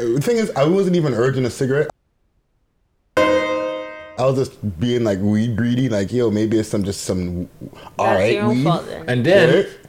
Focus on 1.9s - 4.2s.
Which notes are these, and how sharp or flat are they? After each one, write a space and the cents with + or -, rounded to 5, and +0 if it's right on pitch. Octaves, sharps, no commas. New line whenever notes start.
D#4 +0 C5 -10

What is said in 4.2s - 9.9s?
I was just being like weed greedy. Like, yo, maybe it's some just some all right weed. then. and then Right?